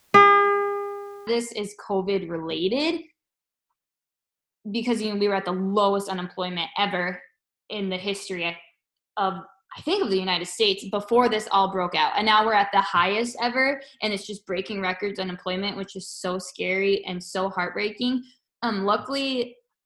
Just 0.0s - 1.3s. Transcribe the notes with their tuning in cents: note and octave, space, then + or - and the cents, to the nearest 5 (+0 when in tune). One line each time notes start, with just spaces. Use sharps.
G#4 -45